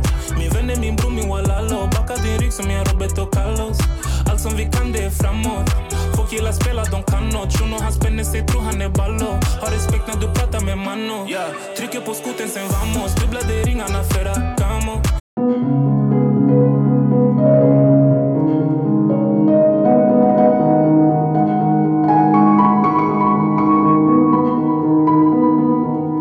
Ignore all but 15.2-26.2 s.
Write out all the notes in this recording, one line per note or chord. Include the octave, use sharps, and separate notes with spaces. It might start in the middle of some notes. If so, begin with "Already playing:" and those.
B3
C#3
G#3
B3 G#4
C#3
B4
G#3
B3
B3
C#3 D#5
C#5
B4
C#3 G#4
C#3
C#3
D#3
D#3
G#3
D#3 C#5
D#3
D#5
G#3
B3 F#5
B3
F#5
D#5
B3 F#5
D#3
D#3
D#3
G#3 F#5
D#3
G#3
F#5
D#3 G#5
G#3 C#6
D#3 B5
G#3 C#6
C#6
G#3
B5
D#3
D#3 C#6
D#3
B3
B3 B5
D#3
D#3
D#3 B5
B3
B3
D#3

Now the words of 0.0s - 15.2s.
Min vän är min bror min walalo Backa din rygg som jag Roberto Carlos. Allt som vi kan det är framåt. Få killar spela, de kan nåt Shuno han spänner sig, tror han är ballo. Har respekt när du pratar med mano yeah. Trycker på skoten sen vamos. Dubblade ringarna för att gamo